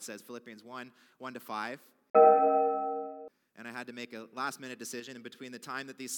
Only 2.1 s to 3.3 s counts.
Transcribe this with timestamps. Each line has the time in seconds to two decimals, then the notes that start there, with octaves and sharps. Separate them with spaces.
2.15 C#4 A#4 D#5